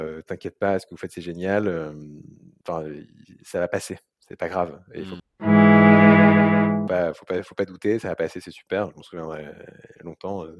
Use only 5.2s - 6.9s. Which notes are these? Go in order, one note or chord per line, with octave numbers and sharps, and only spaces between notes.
G#2 E3 G#3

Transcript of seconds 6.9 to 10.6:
pas, faut pas, faut pas douter, ça va passer, c'est super. Je me souviendrai longtemps